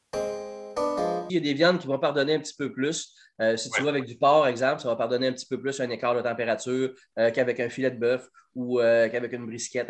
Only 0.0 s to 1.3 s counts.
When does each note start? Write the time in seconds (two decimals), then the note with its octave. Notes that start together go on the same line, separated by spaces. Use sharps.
0.13 G#3 C4
0.77 B3 D4
0.97 F3 G#3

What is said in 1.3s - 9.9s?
Il y a des viandes qui vont pardonner un petit peu plus. Euh, si tu vas avec du porc, exemple, ça va pardonner un petit peu plus un écart de température euh, qu'avec un filet de bœuf ou euh, qu'avec une brisquette,